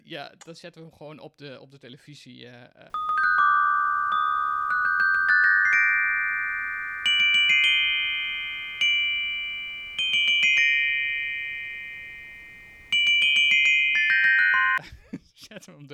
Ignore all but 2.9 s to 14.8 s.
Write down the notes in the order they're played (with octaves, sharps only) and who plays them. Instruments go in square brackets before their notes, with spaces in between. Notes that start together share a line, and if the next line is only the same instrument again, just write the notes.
[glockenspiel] D#6
D#6
G6
F#6
D6
D#6
F#6
G6
G6
G6
F#6 A6
G6 A#6
C7
A#6 D7
D7 F#7
D7 F#7
D7 F#7
C7 D#7
D#7 G7
D7 F#7
D#7 G7
D7 F#7
D7 F#7
C7 D#7
A#6 D7
D7 F#7
D7 F#7
D#7 G7
D7 F#7
C7 D#7
C7 D#7
A6 C7
G6 A#6
G6 A#6
F#6
C6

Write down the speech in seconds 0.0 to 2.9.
ja, dan zetten we hem gewoon op de, op de televisie. eh,